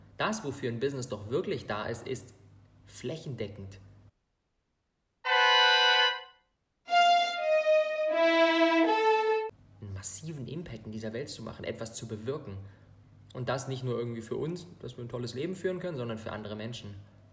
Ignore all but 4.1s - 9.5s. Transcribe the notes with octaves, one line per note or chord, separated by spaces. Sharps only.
B4 C5 F#5 A5 B5
F5
D#5
E4
A4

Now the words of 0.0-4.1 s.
Das, wofür ein Business doch wirklich da ist, ist flächendeckend